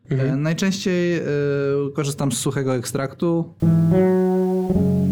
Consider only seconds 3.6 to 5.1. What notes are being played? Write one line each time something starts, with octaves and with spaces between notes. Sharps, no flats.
G#2 E3
F#3
F#3
F#2 C#3 G#3